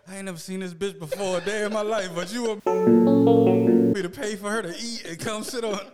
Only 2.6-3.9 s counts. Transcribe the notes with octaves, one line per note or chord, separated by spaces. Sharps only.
F#3 A4
A#2
C#4
A#3
F#3
A#2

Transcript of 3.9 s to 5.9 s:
me to pay for her to eat and come sit on?